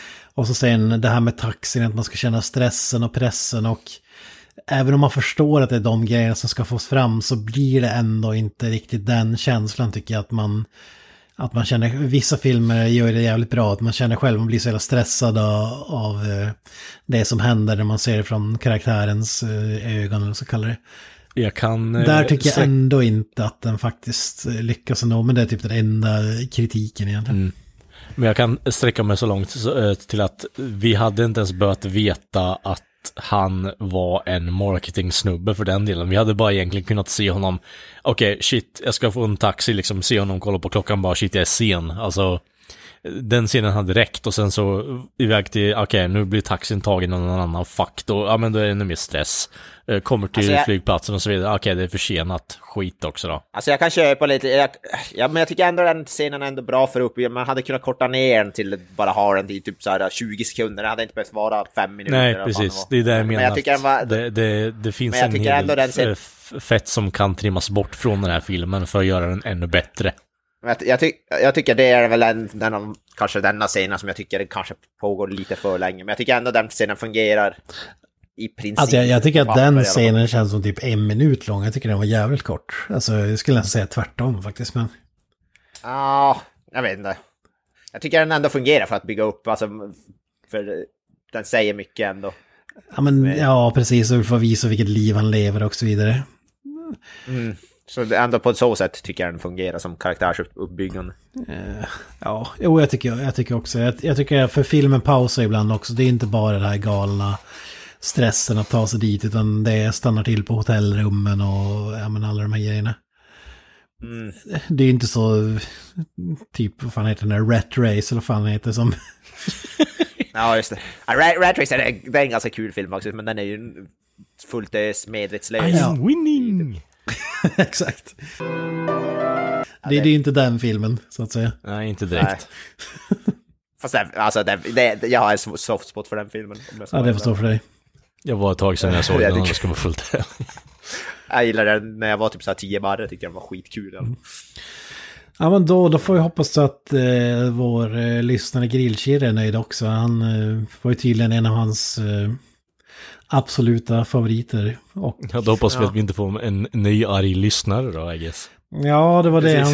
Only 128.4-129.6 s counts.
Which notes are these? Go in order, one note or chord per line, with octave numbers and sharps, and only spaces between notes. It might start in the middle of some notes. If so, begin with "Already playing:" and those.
Already playing: C3 E3 B4 C5
E3
C3 D5
D#5
C3 E5
F5
E5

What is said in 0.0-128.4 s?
och så sen det här med taxin, att man ska känna stressen och pressen och även om man förstår att det är de grejerna som ska fås fram så blir det ändå inte riktigt den känslan tycker jag att man att man känner, vissa filmer gör det jävligt bra, att man känner själv, man blir så jävla stressad av, av eh, det som händer när man ser det från karaktärens eh, ögon, eller vad man ska kalla det. Jag kan... eh, Där tycker jag ändå inte att den faktiskt lyckas ändå, men det är typ den enda kritiken egentligen. Men jag kan sträcka mig så långt så, till att vi hade inte ens behövt veta att han var en marketing-snubbe för den delen. Vi hade bara egentligen kunnat se honom, okej, shit, jag ska få en taxi, liksom se honom kolla på klockan, bara shit, jag är sen. Alltså, den scenen hade räckt och sen så iväg till, okej, nu blir taxin tagen av någon annan, fuck, då, ja men då är det ännu mer stress. Eh, Kommer till Alltså, jag- flygplatsen och så vidare, okej, det är försenat, skit också då. Alltså jag kan köpa lite, jag, ja, men jag tycker ändå den scenen är ändå bra för upp. Man hade kunnat korta ner den till bara ha den till typ så här 20 sekunder. Det hade inte behövt vara fem minuter. Nej, precis. det är det jag menar. Men jag tycker var... det, det, det finns Men jag en hel del den f- fett som kan trimmas bort från den här filmen för att göra den ännu bättre. Jag, jag, tyck, jag tycker det är väl en, den av, kanske denna scenen som jag tycker kanske pågår lite för länge. Men jag tycker ändå den scenen fungerar i princip. Alltså jag, jag tycker att den scenen känns som typ en minut lång. Jag tycker den var jävligt kort. Alltså jag skulle nästan säga tvärtom faktiskt. Men Ja, jag vet inte. Jag tycker den ändå fungerar för att bygga upp, alltså, för den säger mycket ändå. ja, men, ja precis. Och att visa vilket liv han lever och så vidare. Så det- ändå på så sätt tycker jag den fungerar som karaktärsuppbyggande. Ja, jo jag tycker, jag tycker också. Jag, jag tycker för filmen pausar ibland också. Det är inte bara det här galna stressen att ta sig dit. Utan det stannar till på hotellrummen och ja, men alla de här grejerna. Det är inte så, typ vad fan heter den där, Rat Race eller vad fan heter som... Ja, just det. Rat, Rat Race är, det är en ganska kul film också, men den är ju fullt ös medvetslös. I'm winning! Exakt.